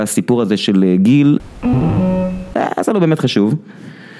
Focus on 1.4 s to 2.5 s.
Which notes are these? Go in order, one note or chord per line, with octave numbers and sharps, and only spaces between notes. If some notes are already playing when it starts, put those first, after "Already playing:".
B3
C3
E3
G#2
F#3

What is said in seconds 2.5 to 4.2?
אה, זה לא באמת חשוב.